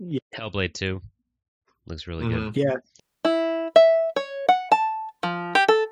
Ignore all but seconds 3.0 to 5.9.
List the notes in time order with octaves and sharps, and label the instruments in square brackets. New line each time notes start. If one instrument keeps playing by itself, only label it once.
[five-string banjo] E4
E5
C#5
F#5
A5
F3
G4
A4